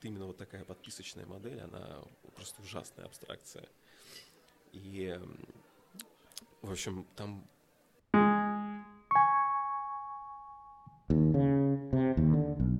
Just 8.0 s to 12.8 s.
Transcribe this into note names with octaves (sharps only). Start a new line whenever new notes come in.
G#3
G#5 C#6
D#2
C#3
C3
D#2
D3
B1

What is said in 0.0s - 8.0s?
именно вот такая подписочная модель, она просто ужасная абстракция. И, в общем, там